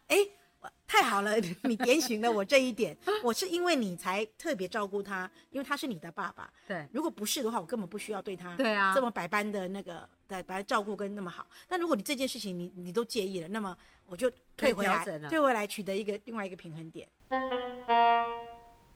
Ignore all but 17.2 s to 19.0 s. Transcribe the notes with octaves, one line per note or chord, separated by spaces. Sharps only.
C4
B3
A#3